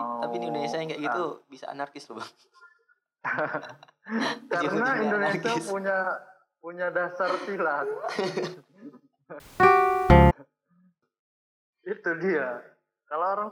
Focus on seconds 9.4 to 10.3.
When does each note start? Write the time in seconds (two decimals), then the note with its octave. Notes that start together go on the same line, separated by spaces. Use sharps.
9.60 F#4 G4
10.10 C#2 F3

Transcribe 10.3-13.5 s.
Itu dia. Kalau orang